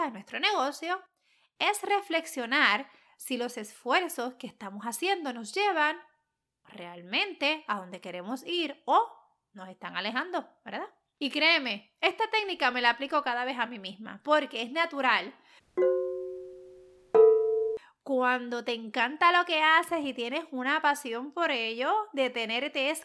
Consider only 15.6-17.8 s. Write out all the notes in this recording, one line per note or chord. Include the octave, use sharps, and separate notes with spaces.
F#4 C5
A4 A#4 F5 B5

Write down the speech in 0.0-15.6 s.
en nuestro negocio, es reflexionar si los esfuerzos que estamos haciendo nos llevan realmente a donde queremos ir o nos están alejando, ¿verdad? Y créeme, esta técnica me la aplico cada vez a mí misma, porque es natural.